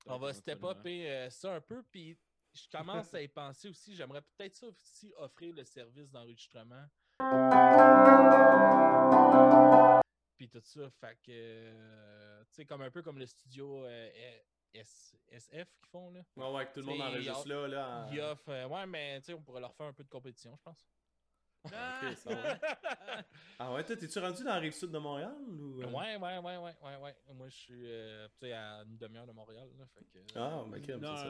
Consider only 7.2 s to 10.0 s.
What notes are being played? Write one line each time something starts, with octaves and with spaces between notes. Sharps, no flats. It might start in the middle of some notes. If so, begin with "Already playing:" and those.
Already playing: C4
C3
C3 B3
C3 D4
C4
G3
C4
E3
E3 C4
G3
E3
C3
E3 B3 D4
C3 C4
C3 B3 D4
C3 B3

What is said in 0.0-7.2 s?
On va step euh, ça un peu, puis je commence à y penser aussi. J'aimerais peut-être ça aussi offrir le service d'enregistrement,